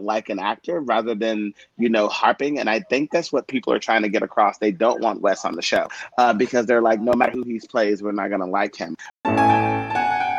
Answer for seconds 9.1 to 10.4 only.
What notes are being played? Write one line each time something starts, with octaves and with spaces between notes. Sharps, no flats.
A1 A2 E3 A3 C#4 A5
G#5
G5 A5
A5
F#5 G#5
F#5
G5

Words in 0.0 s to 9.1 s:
like an actor rather than you know harping. And I think that's what people are trying to get across. They don't want Wes on the show uh, because they're like, no matter who he plays, we're not gonna like him.